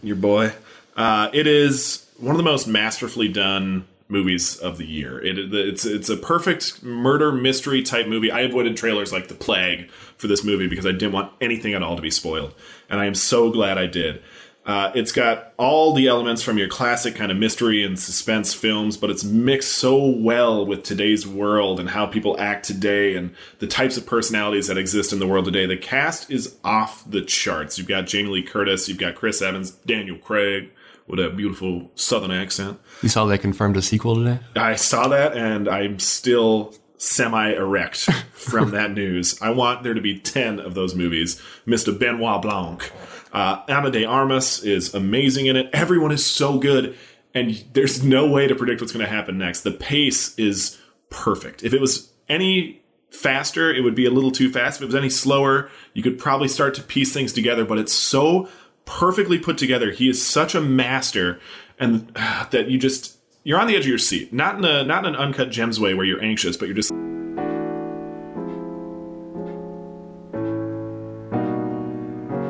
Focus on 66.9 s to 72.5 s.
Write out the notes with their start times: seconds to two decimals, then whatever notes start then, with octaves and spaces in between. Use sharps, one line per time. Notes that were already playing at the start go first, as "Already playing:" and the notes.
Already playing: E3 G#3 B3 E4
67.37 E3 A3 D4 F#4
68.35 F3 G#3 C4 E4
69.35 F3 G#3 C#4
70.33 A2 E3 A3 C#4
71.32 B2 G3 A#3 D#4 F#4
72.29 C#3 F#3 A#3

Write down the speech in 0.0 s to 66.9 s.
Your boy. Uh, it is one of the most masterfully done movies of the year. It, it's it's a perfect murder mystery type movie. I avoided trailers like the plague for this movie because I didn't want anything at all to be spoiled, and I am so glad I did. Uh, it's got all the elements from your classic kind of mystery and suspense films, but it's mixed so well with today's world and how people act today and the types of personalities that exist in the world today. The cast is off the charts. You've got Jamie Lee Curtis, you've got Chris Evans, Daniel Craig with a beautiful southern accent. You saw they confirmed a sequel today? I saw that and I'm still semi erect from that news. I want there to be 10 of those movies. Mr. Benoit Blanc. Uh, Ana de Armas is amazing in it. Everyone is so good, and there's no way to predict what's going to happen next. The pace is perfect. If it was any faster, it would be a little too fast. If it was any slower, you could probably start to piece things together, but it's so perfectly put together. He is such a master, and uh, that you just you're on the edge of your seat. Not in a not in an uncut gems way where you're anxious, but you're just